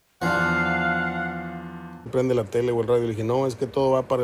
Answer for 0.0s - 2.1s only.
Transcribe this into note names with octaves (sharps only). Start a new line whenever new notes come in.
E2 F3 D4 F5 F#5